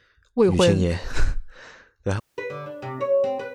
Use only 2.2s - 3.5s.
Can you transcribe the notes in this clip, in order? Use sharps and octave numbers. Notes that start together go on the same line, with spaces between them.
B4
D3
D4
C3
C#5
C4
B4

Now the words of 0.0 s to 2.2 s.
未婚女青年，对伐？